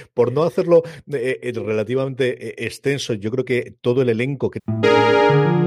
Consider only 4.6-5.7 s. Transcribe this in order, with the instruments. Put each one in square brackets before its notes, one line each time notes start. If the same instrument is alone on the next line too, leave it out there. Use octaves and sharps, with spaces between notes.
[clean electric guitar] A2
[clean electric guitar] D4 [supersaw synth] G#4 A#4
[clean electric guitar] D4
D4
D3
F3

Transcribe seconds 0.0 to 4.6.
Por no hacerlo eh, eh, relativamente eh, extenso, yo creo que todo el elenco que